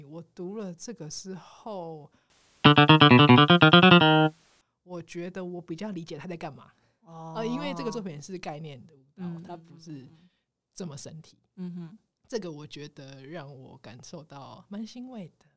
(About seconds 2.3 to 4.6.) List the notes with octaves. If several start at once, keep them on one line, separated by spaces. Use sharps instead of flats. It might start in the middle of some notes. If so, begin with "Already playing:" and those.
D3
D3
D#3
D3
B2
D3
B2
D3
F3
D#3
F3
F#3
F3
D#3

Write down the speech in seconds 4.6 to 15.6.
我觉得我比较理解他在干嘛。哦、呃，因为这个作品是概念的舞蹈，嗯、它不是这么身体。嗯哼，这个我觉得让我感受到蛮欣慰的。